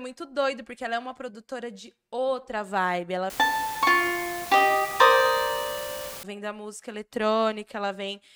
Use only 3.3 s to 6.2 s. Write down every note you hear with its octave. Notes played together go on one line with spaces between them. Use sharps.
A5
F4 C#6
G4 D#5
A#4 C5 D5 D#6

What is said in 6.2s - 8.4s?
vem da música eletrônica, ela vem